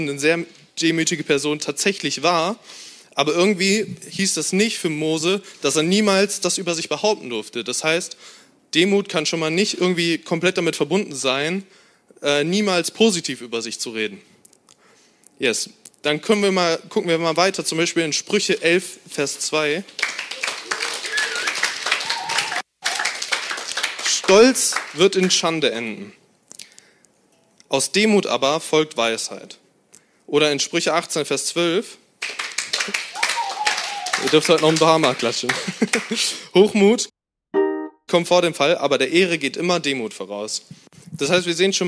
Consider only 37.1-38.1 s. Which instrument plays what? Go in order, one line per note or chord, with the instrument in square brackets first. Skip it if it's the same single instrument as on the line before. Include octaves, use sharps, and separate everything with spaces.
[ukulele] D#4 G4 A#4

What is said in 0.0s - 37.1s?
eine sehr demütige Person tatsächlich war. Aber irgendwie hieß das nicht für Mose, dass er niemals das über sich behaupten durfte. Das heißt, Demut kann schon mal nicht irgendwie komplett damit verbunden sein, äh, niemals positiv über sich zu reden. Yes. Dann können wir mal, gucken wir mal weiter, zum Beispiel in Sprüche 11, Vers 2. Stolz wird in Schande enden. Aus Demut aber folgt Weisheit. Oder in Sprüche 18, Vers 12. Ihr dürft heute noch ein Bahama klatschen. Hochmut